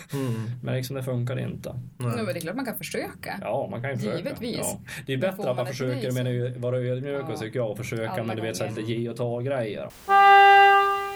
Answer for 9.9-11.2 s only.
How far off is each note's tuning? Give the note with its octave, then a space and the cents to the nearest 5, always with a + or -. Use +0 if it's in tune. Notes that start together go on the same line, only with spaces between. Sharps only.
G4 +25